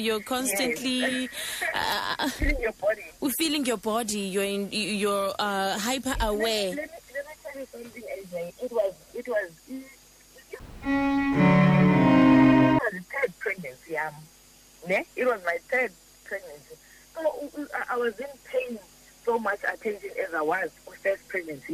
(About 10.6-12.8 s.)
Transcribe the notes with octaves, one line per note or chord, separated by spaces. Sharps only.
C#4
D3 F#3
C3 D#4